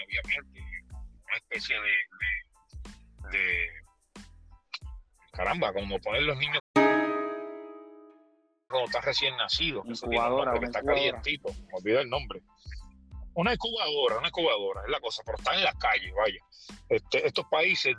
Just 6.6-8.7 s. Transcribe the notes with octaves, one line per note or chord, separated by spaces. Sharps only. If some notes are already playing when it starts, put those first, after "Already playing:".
D#4 E4 G#4